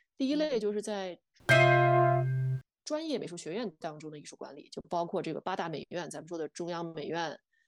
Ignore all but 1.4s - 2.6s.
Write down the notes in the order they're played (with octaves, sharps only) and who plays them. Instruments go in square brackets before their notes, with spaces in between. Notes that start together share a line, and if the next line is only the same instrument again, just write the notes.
[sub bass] C3 [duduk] F4 [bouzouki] D#5 E5 [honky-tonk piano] G6 C7 D#7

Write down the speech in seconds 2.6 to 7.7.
专业美术学院当中的艺术管理，就包括这个八大美院，咱们说的中央美院、